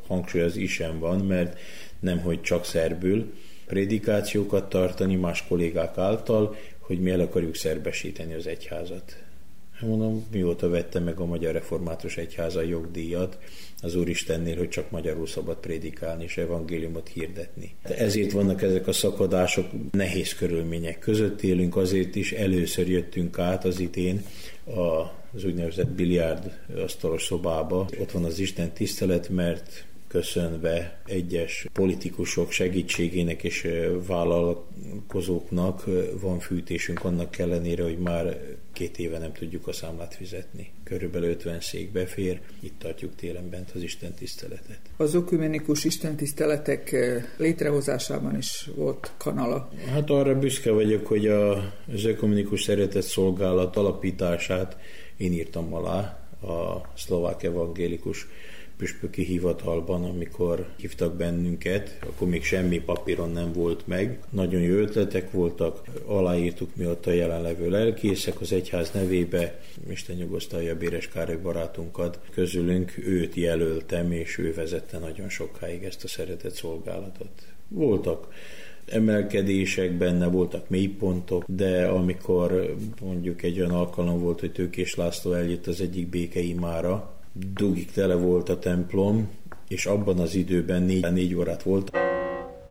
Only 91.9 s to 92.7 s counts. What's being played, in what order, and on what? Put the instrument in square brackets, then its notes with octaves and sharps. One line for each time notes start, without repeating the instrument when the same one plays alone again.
[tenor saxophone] F3 [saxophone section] F#3 C4 C#4 [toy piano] B4 C#5 F#5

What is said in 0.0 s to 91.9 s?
hangsúly az isen van, mert nem, hogy csak szerbül, prédikációkat tartani más kollégák által, hogy mi el akarjuk szerbesíteni az egyházat. Mondom, mióta vette meg a Magyar Református Egyháza jogdíjat az Úristennél, hogy csak magyarul szabad prédikálni és evangéliumot hirdetni. De ezért vannak ezek a szakadások, nehéz körülmények között élünk, azért is először jöttünk át az idén az úgynevezett biliárd asztalos szobába. Ott van az Isten tisztelet, mert köszönve egyes politikusok segítségének és vállalkozóknak van fűtésünk annak ellenére, hogy már két éve nem tudjuk a számlát fizetni. Körülbelül 50 szék befér, itt tartjuk télen bent az Isten tiszteletet. Az ökumenikus Isten tiszteletek létrehozásában is volt kanala. Hát arra büszke vagyok, hogy az ökumenikus szeretett szolgálat alapítását én írtam alá, a szlovák evangélikus püspöki hivatalban, amikor hívtak bennünket, akkor még semmi papíron nem volt meg. Nagyon jó ötletek voltak, aláírtuk mi ott a jelenlevő lelkészek az egyház nevébe, Isten nyugosztalja Béres Károly barátunkat közülünk, őt jelöltem, és ő vezette nagyon sokáig ezt a szeretett szolgálatot. Voltak emelkedések benne, voltak mélypontok, de amikor mondjuk egy olyan alkalom volt, hogy Tőkés László eljött az egyik békeimára, dugik tele volt a templom, és abban az időben négy, négy órát volt